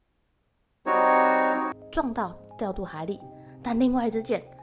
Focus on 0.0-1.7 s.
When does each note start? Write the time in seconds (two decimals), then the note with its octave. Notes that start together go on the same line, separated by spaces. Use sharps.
0.86 G3 C4 D#4 F#4 C#5